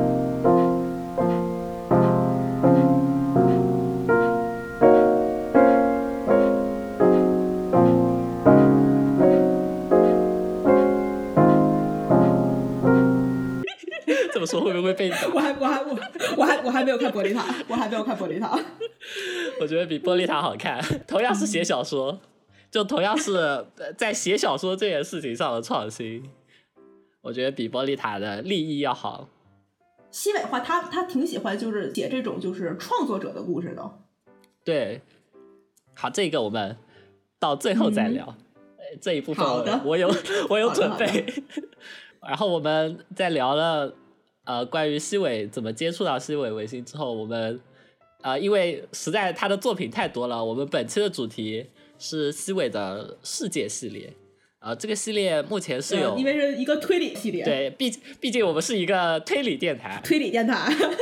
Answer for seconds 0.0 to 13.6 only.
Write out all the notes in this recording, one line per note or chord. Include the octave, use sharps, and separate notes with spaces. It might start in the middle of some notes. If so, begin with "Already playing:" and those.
Already playing: C3 F3 A#3 D#4
F3 C4 F4 A#4
F3 A#3 F4 C5
C3 F3 G#3 C4 F4
C#3 F3 C4 F4
C3 F#3 A#3 F4
A#3 F4 A#4
A#3 D#4 F#4 A#4 C#5
A#3 C#4 F4 C5
G#3 C4 F4 A#4 C#5
F#3 C4 D#4 G#4
A#2 F3 C4
C#3 G#3 D#4 F#4 A#4
F#3 C4 D#4 F#4 C#5
F#3 A#3 D#4 G#4 C5
G#3 C#4 F#4 C5
D#3 G#3 C4 F4
C3 F3 G#3 C#4
C3 F#3 C4 F#4 A#4